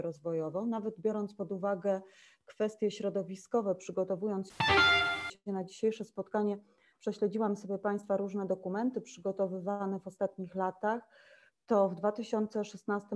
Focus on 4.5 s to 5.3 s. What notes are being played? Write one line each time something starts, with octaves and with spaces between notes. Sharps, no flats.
A5
G4
F5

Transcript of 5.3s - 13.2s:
się na dzisiejsze spotkanie, prześledziłam sobie Państwa różne dokumenty przygotowywane w ostatnich latach, to w 2016